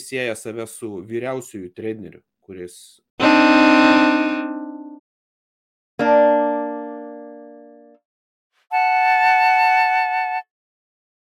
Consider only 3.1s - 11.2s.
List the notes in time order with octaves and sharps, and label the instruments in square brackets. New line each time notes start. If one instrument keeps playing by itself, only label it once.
[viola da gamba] C4 D4 D#4
[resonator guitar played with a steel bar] A#3 D4
[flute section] F#5 A5